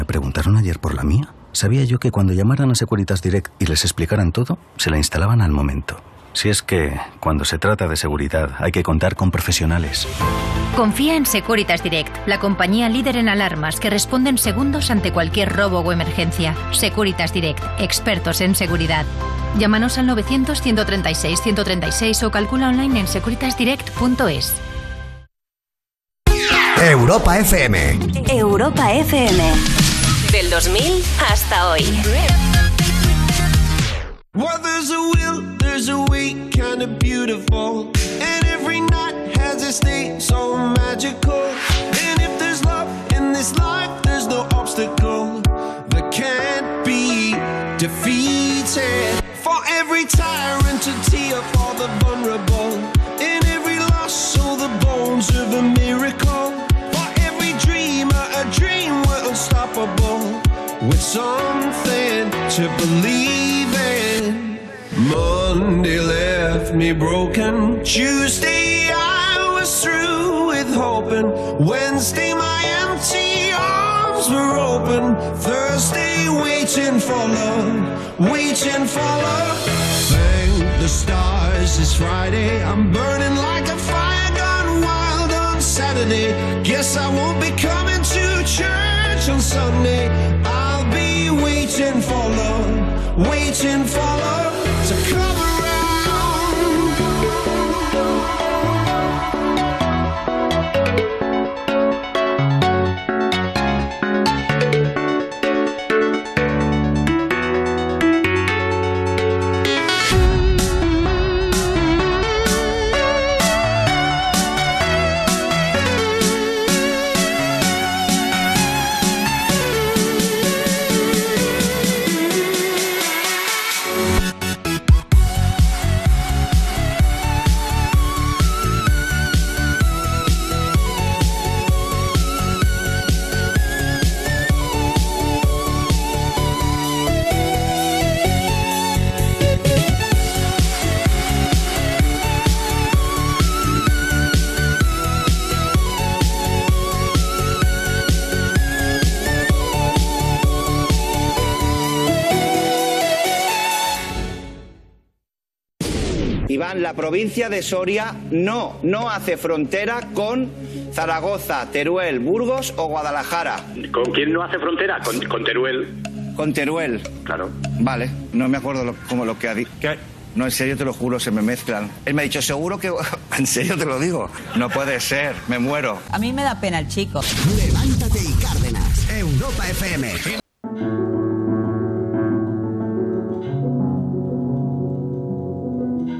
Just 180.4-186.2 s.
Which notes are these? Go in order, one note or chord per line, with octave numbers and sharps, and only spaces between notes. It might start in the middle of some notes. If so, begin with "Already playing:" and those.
A3
A2
F#3
A2
A3
A2
A2
F#3
F#3
A2
A2
A2
A3
A3
F#3
F#3
F#3
C#3
B3
F#2
F#2
F#3
B3
C#3
F#2
F#3
F#3
F#3
F#2
F#3
B3
B3
E3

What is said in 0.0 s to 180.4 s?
preguntaron ayer por la mía, sabía yo que cuando llamaran a Securitas Direct y les explicaran todo, se la instalaban al momento. Si es que, cuando se trata de seguridad, hay que contar con profesionales. Confía en Securitas Direct, la compañía líder en alarmas que responde en segundos ante cualquier robo o emergencia. Securitas Direct, expertos en seguridad. Llámanos al 900-136-136 o calcula online en securitasdirect.es. Europa FM. Europa FM. Del 2000 hasta hoy. Well, there's a will, there's a way, kinda beautiful. And every night has a state so magical. And if there's love in this life, there's no obstacle that can't be defeated. For every tyrant to tear for the vulnerable. Every loss, so the bones of a miracle. Unstoppable. With something to believe in. Monday left me broken. Tuesday I was through with hoping. Wednesday my empty arms were open. Thursday waiting for love, waiting for love. Thank the stars it's Friday. I'm burning like a fire gone wild on Saturday. Guess I won't be coming Sunday. I'll be waiting for love, waiting for La provincia de Soria no, no hace frontera con Zaragoza, Teruel, Burgos o Guadalajara. ¿Con quién no hace frontera? Con, con Teruel. Con Teruel. Claro. Vale, no me acuerdo lo- como lo que ha dicho. No, en serio te lo juro, se me mezclan. Él me ha dicho, seguro que... En serio te lo digo. No puede ser, me muero. A mí me da pena el chico. Levántate y Cárdenas. Europa FM. Y